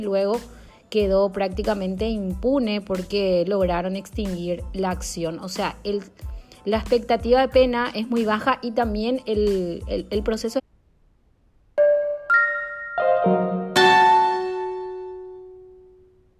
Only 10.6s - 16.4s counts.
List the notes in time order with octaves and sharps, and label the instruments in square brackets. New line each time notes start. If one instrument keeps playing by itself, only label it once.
[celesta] D5
F6 A#6
[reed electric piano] C5 D#5 F5
F#3 A#4 D#5
[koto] F#4 A5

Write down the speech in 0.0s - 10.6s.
luego quedó prácticamente impune porque lograron extinguir la acción. O sea, el, la expectativa de pena es muy baja y también el, proceso